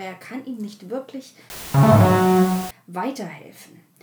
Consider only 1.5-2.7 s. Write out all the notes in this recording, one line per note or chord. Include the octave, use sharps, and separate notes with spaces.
C#3
A3
G#2
F#3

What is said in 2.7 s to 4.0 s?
weiterhelfen.